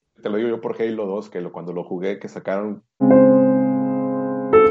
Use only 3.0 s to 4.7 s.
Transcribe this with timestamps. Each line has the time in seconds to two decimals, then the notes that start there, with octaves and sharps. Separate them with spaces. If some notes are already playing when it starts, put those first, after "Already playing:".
Already playing: C#3 G#3 C4
3.11 C5
4.53 A4